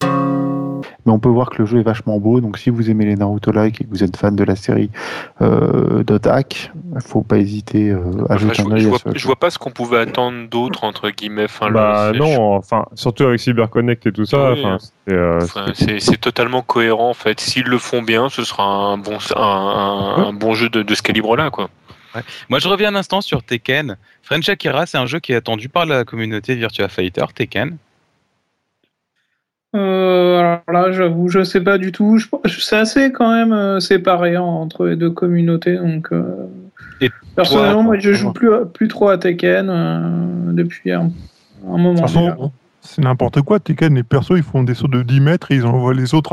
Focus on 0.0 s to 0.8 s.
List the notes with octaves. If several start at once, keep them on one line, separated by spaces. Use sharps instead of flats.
C#3 F3 F#4